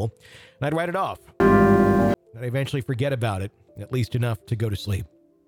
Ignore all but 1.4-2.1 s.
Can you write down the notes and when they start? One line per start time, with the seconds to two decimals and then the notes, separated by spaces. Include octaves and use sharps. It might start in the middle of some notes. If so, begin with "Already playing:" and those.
Already playing: G#1 G2 E3 F4 G4
1.99 A#2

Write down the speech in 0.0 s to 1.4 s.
And I'd write it off,